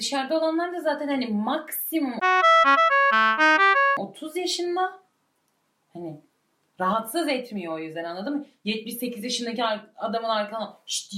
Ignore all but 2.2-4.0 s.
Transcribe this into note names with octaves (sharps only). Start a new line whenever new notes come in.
F#4
E5
C#4
E5
C#5
A3
D#4
G4
C#5